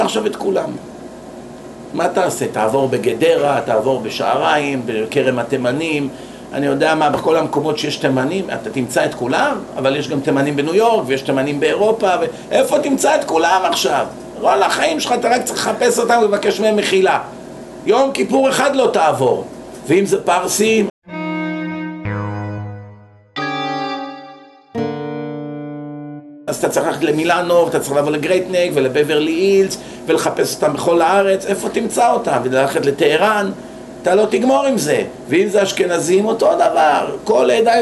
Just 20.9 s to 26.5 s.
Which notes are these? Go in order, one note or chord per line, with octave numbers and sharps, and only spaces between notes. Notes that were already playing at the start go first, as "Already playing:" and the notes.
F3 D#4
G#2 B4
D3 C#4 G4 D#6 G#6
D3 A#3